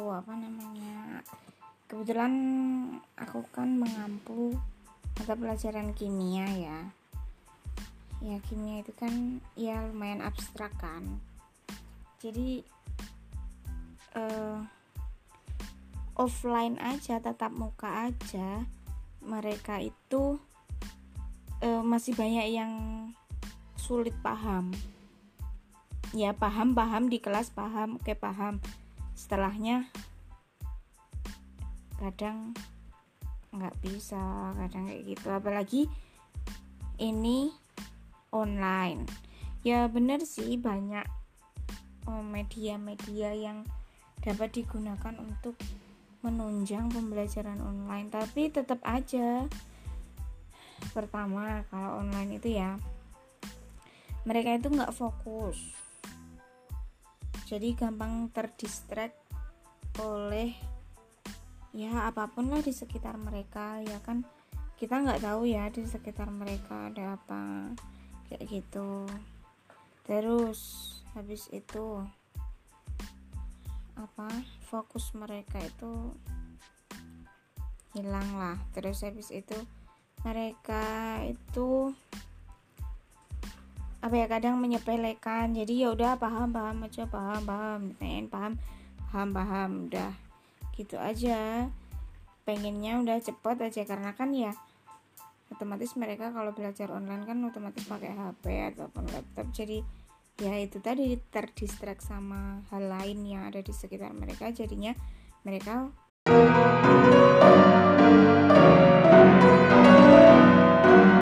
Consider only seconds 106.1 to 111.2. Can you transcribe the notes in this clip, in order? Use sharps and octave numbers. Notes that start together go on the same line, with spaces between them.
E2 B2 A#3 A#4
B4
F#2 C#3 F#3 B3 B4
B4
C#5
G2 F#3 A#3 D5
G2 D3 A#3
D5
E2 C#3 F#3 A#3 C#5
E4
G1 F#2 C#3 F#3 B3 F#4
B4
B1 B2 G3 B3
C#5
D4
E4
F#2 E3 B3
G1 G2 F#3 A#3 F#4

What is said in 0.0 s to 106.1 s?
apa namanya kebetulan aku kan mengampu mata pelajaran kimia ya. Ya kimia itu kan ya lumayan abstrak kan. Jadi uh, offline aja tatap muka aja mereka itu uh, masih banyak yang sulit paham. Ya paham paham di kelas paham oke paham. Setelahnya kadang nggak bisa kadang kayak gitu. Apalagi ini online. Ya bener sih banyak oh, media-media yang dapat digunakan untuk menunjang pembelajaran online tapi tetap aja. Pertama kalau online itu ya mereka itu nggak fokus. Jadi gampang terdistract oleh ya apa pun lah di sekitar mereka ya kan? Kita nggak tahu ya di sekitar mereka ada apa kayak gitu. Terus habis itu apa fokus mereka itu hilang lah. Terus habis itu mereka itu apa ya kadang menyepelekan. Jadi ya udah paham paham aja paham paham. Pengen paham paham paham. Udah gitu aja. Pengennya udah cepet aja karena kan ya otomatis mereka kalau belajar online kan otomatis pakai HP ataupun laptop. Jadi ya itu tadi terdistrak sama hal lain yang ada di sekitar mereka. Jadinya mereka